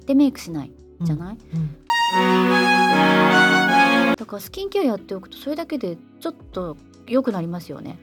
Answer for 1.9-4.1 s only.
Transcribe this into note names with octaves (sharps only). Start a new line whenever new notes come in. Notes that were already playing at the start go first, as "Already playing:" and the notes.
Already playing: A#5
F#3 B3
G#5
D#3 F#3 A#3 C#4
F#5
F3 A#3 C#4 G#5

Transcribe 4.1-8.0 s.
だからスキンケアやっておくとそれだけでちょっと良くなりますよね。